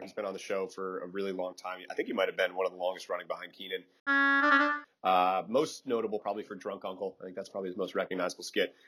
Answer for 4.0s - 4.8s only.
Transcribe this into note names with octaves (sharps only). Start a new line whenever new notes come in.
C#4
D4
C#4
D4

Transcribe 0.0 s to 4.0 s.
He's been on the show for a really long time. I think he might have been one of the longest running behind Kenan.